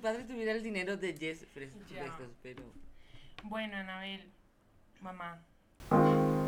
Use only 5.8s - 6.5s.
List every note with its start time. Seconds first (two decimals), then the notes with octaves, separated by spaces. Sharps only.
5.91 D#3 G#3 C4 F4